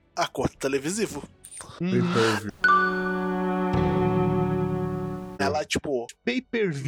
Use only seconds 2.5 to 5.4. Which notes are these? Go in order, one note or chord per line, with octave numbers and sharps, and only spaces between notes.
F#3 D4 D6 F#6
D#1 E3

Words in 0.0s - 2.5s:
Acordo televisivo. Hum.